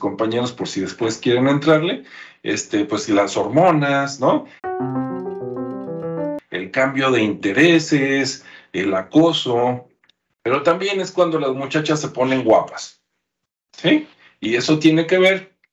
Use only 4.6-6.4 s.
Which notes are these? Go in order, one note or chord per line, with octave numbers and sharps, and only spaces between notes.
F#4
C3
C4
F#3
G4
B2
C4
G3
E3
E3
D4